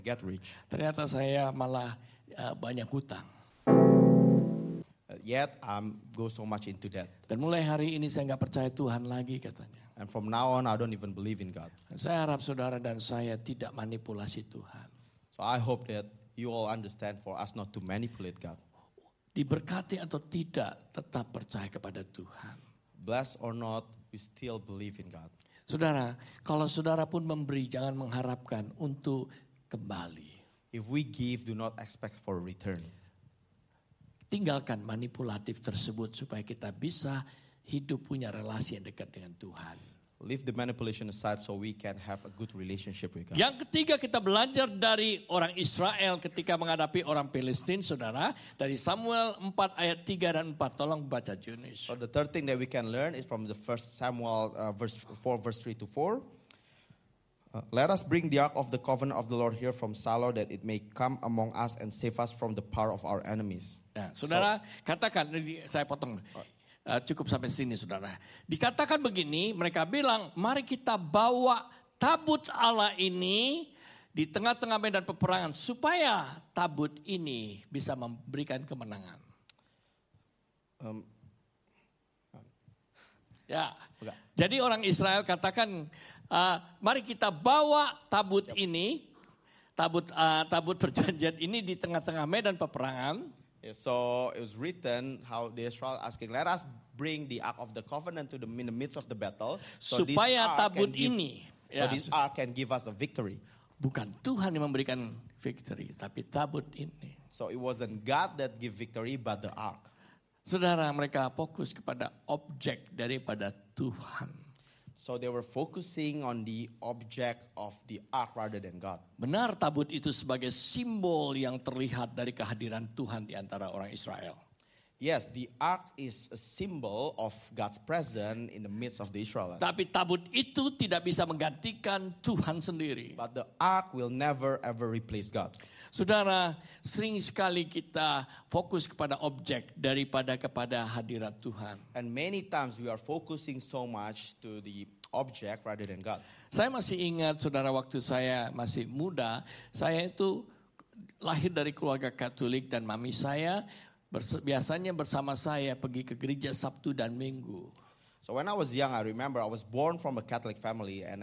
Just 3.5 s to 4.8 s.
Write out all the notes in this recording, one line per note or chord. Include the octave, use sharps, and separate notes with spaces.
C3 E3 F#3 A3 C4